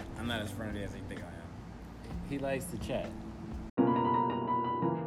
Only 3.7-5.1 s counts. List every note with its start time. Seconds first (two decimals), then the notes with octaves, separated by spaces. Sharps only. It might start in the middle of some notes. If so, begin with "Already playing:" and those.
3.77 C#2 B2 A#3 C#4 A#5
3.87 B5
3.96 A#5
4.05 B5
4.14 A#5
4.30 A#5
4.47 B5
4.64 B5
4.82 C#3 E3 A#3 A#5